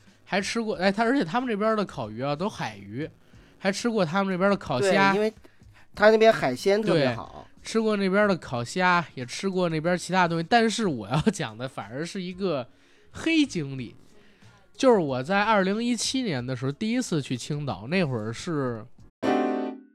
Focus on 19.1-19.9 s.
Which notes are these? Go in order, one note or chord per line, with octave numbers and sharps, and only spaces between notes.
A3 C4 D4 D#4 F#4 G4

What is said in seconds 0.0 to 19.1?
还吃过哎，他而且他们这边的烤鱼啊都海鱼，还吃过他们那边的烤，虾因，为他那边海鲜特别好。吃过那边的烤虾，也吃过那边其他东西。但是我要讲的反而是一个黑经历，就是我在二零一七年的时候第一次去青岛，那会儿是